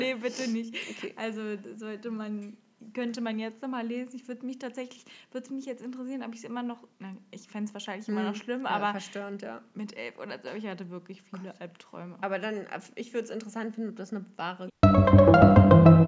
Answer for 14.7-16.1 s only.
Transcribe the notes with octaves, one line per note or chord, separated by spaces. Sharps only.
G2 E5
G2 C#5
C5
G2
C#5
E3
F5
G2 E5
G2 C5
E3 C5
E3 E5